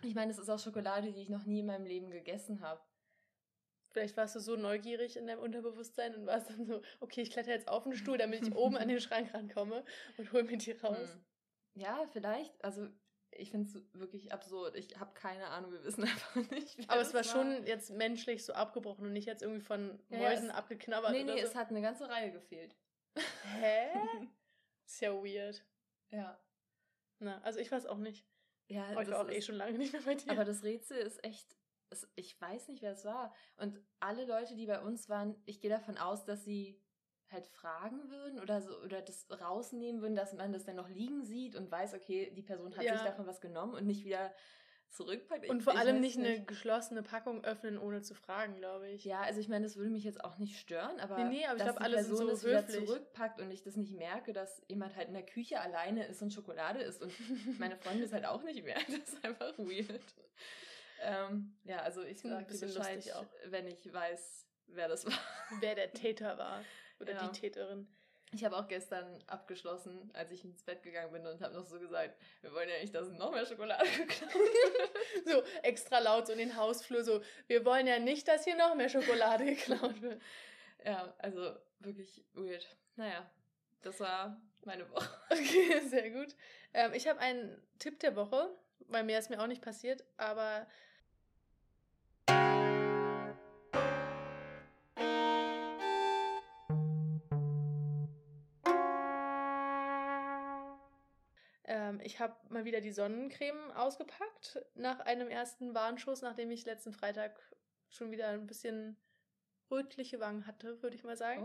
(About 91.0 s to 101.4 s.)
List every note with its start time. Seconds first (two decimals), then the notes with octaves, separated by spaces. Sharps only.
92.28 C#3 G#3 F#4 F5 G5
93.73 D2 C4 C#4 C5 D6
94.96 A#3 D#4
95.78 G4 A5
96.70 D#3
97.31 D3
98.66 C#4 F4 F#4